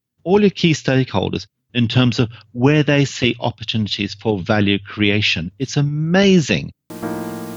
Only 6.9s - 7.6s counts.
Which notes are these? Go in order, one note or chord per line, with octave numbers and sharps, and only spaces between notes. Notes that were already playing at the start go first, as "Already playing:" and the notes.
Already playing: A2 F3 A#3 D#4
A2 F3 A#3 D#4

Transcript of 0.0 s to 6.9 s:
all your key stakeholders in terms of where they see opportunities for value creation. It's amazing